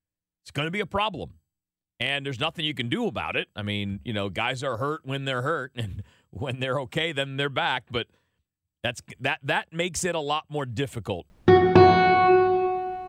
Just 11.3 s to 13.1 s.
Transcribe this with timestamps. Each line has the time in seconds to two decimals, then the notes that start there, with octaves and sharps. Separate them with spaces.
11.48 F#4
11.75 F#4